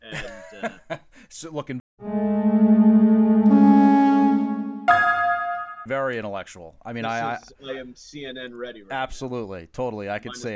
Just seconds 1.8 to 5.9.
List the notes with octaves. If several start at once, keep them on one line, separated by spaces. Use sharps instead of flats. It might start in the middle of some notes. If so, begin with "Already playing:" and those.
G#3 A3
C#4
F5 D#6 G#6